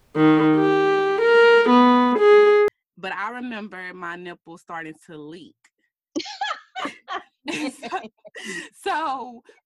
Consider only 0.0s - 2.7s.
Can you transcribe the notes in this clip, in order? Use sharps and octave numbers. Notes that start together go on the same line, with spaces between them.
D#3
G4
A#4
B3
G#4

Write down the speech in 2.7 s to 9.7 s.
But I remember my nipples starting to leak. so, so,